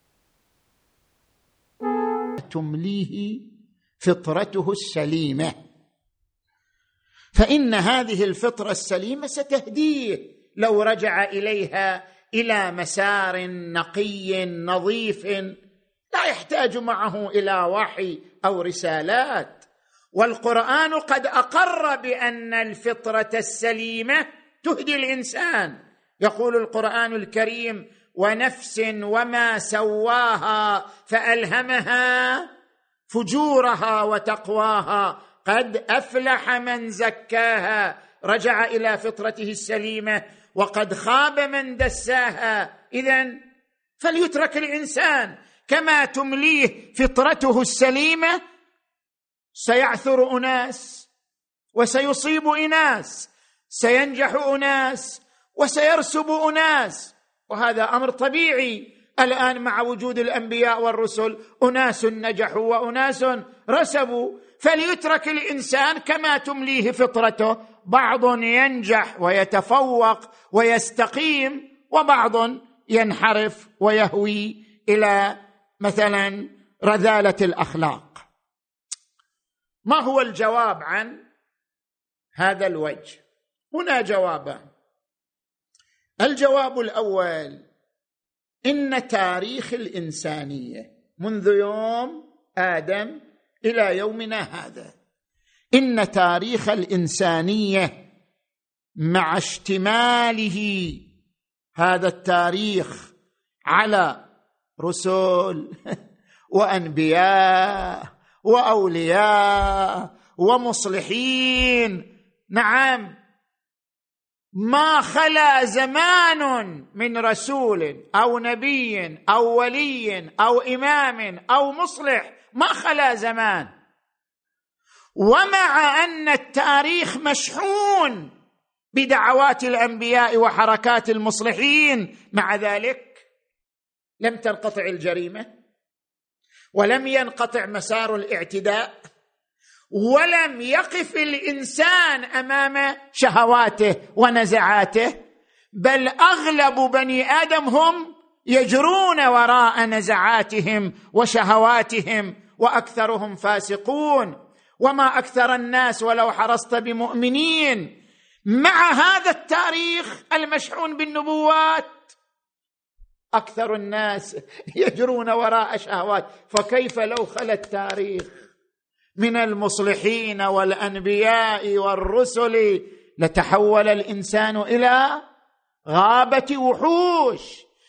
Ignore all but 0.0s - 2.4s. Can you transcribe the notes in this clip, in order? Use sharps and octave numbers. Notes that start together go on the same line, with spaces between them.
B3 G#4 A4